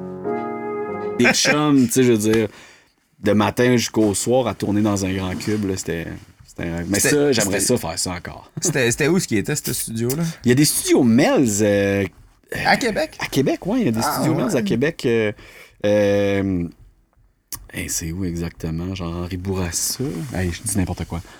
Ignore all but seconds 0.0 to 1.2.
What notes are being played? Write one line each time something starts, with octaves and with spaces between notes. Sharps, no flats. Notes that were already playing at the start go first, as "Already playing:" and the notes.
Already playing: F#2 C#3 F#3
A#2 A#3 D#4 G#4
A#1 G#2 F#3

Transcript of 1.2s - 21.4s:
des chums, tu sais, je veux dire, de matin jusqu'au soir à tourner dans un grand cube, là, c'était... Mais ça, j'aimerais ça faire ça encore. C'était où ce qui était, ce studio-là? Il y a des studios Melz euh, À Québec? à Québec, ouais, il y a des Ah, studios ouais. Melz à Québec. euh, euh, hey, c'est où exactement? Genre Henri Bourassa? Hey, je dis n'importe quoi.